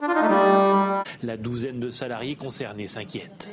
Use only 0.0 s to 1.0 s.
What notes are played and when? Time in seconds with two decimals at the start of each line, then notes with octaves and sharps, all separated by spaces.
0.01 D4
0.08 F4
0.15 D#4
0.22 A3
0.29 G3